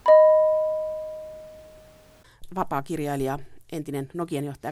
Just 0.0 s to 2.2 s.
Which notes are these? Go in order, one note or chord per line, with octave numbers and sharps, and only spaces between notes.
D#5 B5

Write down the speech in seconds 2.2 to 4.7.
vapaakirjailija, entinen Nokian johtaja